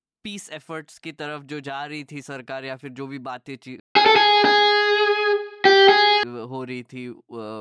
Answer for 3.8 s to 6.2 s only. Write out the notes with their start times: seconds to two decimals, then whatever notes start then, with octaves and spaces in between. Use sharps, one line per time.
3.96 G#4
4.06 A4
4.16 G#4
4.45 G#4
5.65 G4
5.89 G#4